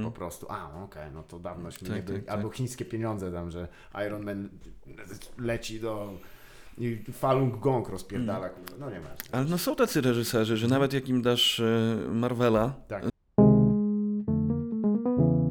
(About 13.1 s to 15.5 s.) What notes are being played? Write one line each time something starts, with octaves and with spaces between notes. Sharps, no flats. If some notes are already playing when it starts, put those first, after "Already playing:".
C#2 C3 D#3 G#3
F2 D3 A3
A#3
A3
G#3
A#3
B3
E2 C#3 E3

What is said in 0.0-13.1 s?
po prostu. A, okej, no to dawnośmy Tak, nie byli. tak, Albo chińskie pieniądze tam, że Iron Man leci do... i Falun Gong rozpierdala, kurwa, no nie ma. Ale no są tacy reżyserzy, że nawet jak im dasz e, Marvela, Tak.